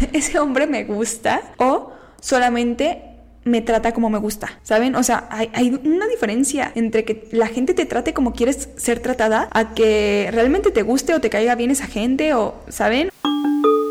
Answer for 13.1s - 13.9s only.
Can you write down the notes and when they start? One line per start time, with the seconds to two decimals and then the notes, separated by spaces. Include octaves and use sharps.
13.25 D4 D6
13.44 D4
13.64 A4 D#6